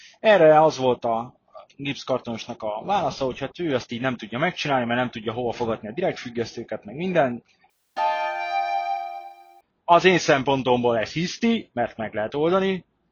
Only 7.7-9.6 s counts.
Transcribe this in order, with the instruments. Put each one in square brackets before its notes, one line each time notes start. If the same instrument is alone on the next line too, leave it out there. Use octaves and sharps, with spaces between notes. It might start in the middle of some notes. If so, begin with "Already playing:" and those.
[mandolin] F4 D#5 A5 [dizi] G5